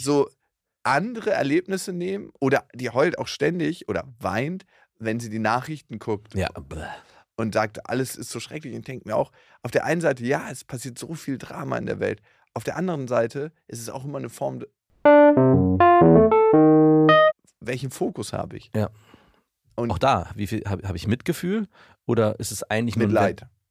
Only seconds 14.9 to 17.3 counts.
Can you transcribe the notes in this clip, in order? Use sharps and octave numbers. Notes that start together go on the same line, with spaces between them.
D4
C3
F#2
F4
E2
A3
A4
D#3
D#5